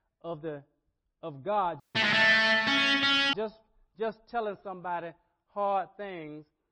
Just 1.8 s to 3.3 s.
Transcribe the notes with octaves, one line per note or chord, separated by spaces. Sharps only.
A3
G#3
A3
C#4
C#4